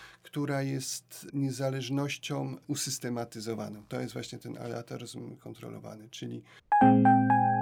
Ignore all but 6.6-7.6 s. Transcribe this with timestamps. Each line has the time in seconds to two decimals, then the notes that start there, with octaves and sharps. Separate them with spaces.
6.72 G#5
6.81 A#2 G#3 C4 G5
7.05 G5
7.30 G#5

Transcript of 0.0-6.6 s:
która jest niezależnością usystematyzowaną. To jest właśnie ten aleatoryzm kontrolowany, czyli